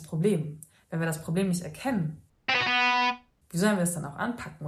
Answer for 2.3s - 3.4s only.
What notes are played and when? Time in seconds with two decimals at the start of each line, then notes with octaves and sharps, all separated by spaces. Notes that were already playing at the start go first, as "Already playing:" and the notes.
2.49 C4
2.55 B3
2.60 F#4
2.66 B3